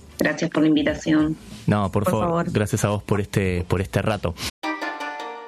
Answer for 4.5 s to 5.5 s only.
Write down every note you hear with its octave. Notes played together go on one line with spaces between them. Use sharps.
G3 D#4 G4
D3 D4 F4
D3 D4
A#3